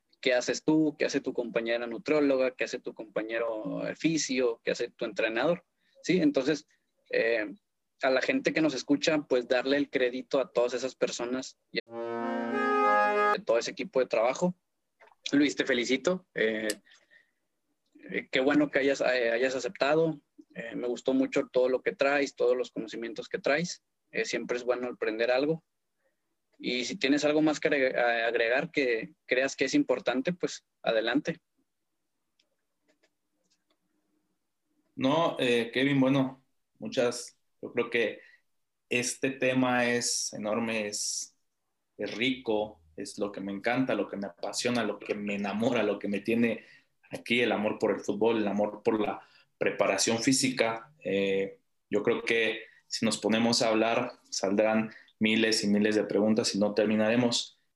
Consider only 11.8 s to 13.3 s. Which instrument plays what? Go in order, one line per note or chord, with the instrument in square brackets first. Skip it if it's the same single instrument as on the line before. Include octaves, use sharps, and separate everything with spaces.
[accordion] A#2
C4
G#4
G#3
G#4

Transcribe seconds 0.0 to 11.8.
qué haces tú, qué hace tu compañera nutrióloga, qué hace tu compañero fisio, qué hace tu entrenador. ¿sí? Entonces, eh, a la gente que nos escucha, pues darle el crédito a todas esas personas y